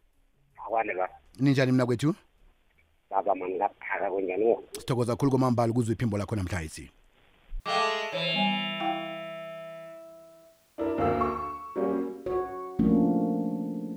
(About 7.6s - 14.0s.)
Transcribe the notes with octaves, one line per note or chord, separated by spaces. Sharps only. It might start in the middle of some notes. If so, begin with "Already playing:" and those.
G#3 A3 F5 G5 D6
E3 C5 C#5
G3 B3 G#5
E4 F5 G5
D4 E4 A#4
D2 A#3 F5 E6
C#6
F#3 G3 A#3 C#4
F#4 C#5
F3 A3 A#3 C#4 D4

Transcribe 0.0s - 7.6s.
Akwane ba. Ninjani mna kwethu? Baba mani ngaphaka kunjani wo sithokoza kakhulu kwamambala ukuzwa iphimbo lakho namhlanje.